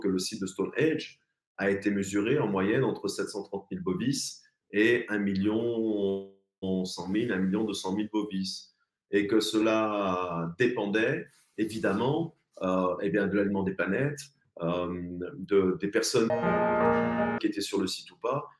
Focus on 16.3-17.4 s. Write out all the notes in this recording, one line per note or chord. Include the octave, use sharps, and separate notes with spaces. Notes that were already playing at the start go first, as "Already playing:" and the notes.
Already playing: A#2 D#5
F3 G#3
A#2
G#3